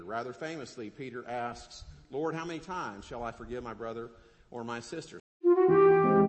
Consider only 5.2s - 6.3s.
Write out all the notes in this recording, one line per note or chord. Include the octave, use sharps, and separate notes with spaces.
F4
F#4
E3 G4
G#3 C4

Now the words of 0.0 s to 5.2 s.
Rather famously, Peter asks, Lord, how many times shall I forgive my brother or my sister?